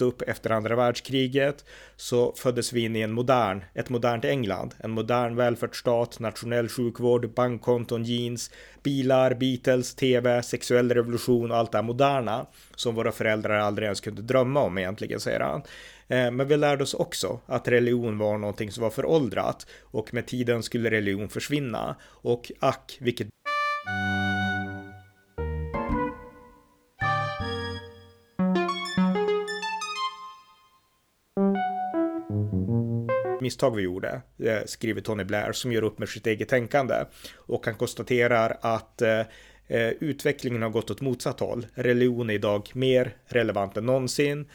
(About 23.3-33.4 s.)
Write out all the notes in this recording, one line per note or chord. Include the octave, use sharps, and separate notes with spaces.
D5
G2 F#5
D#2 A#4
E2 A#3 C#5 D5 A5 C6
D3 D#3 B3 B4
A2 D3 D5 G5 D6 D#6 A6
F#2 A3 C4 A#4 G#6
F#3
F4
C#6
A6
F#3
G#4
G#4
A6
A5
D#6
C6
G3
F#5
E4
G#2
F#2
A#2
C5
F#4